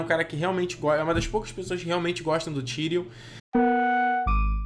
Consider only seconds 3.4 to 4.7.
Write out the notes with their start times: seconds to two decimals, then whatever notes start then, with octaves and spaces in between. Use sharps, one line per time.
3.55 B3 A#4 F#5
4.26 G#1 D6 D#7